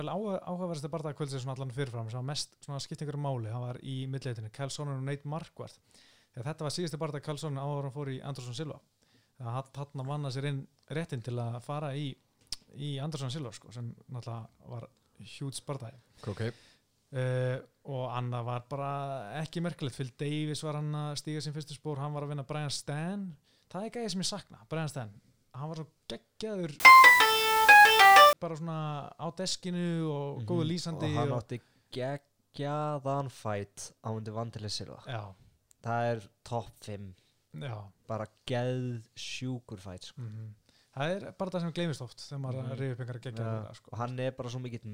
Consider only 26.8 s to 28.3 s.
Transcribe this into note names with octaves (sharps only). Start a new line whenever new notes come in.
C6
B5
A4
G#5
A4
G4
D5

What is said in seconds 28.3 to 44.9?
bara svona á deskinu og Mhm. góðu lýsandi Og hann átti geggjaðan fætt á undir já, Það er topp 5 já Bara geð sjúkur fætt sko. mm það er bara það sem gleymist oft þegar maður mm. -hmm. reyður pengar það sko. Og hann er bara svo mikill